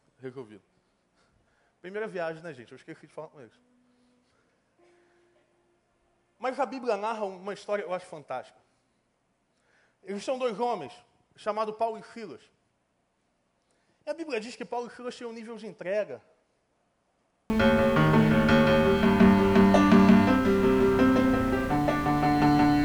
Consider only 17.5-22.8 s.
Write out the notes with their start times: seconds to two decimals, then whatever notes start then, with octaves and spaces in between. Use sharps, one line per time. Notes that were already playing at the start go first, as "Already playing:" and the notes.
Already playing: A3
17.59 D#2
17.78 D#2
17.96 D#3
18.13 A3
18.31 D#2
18.49 D#2
18.67 D#2
18.85 G3
19.03 G2
19.20 G2
19.38 G3
19.55 G2
19.74 D4
19.92 G2
20.09 G2
20.27 C4
20.45 G3
20.63 C3
20.80 G3
20.99 C4
21.16 C4
21.33 C4
21.52 G4
21.70 D3
21.88 D4
22.06 D3
22.23 D3
22.42 D3
22.59 D3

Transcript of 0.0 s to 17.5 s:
resolvido. Primeira viagem, né, gente? Eu esqueci de falar com eles. Mas a Bíblia narra uma história, eu acho fantástica. Eles são dois homens, chamados Paulo e Silas. E a Bíblia diz que Paulo e Silas tinham um nível de entrega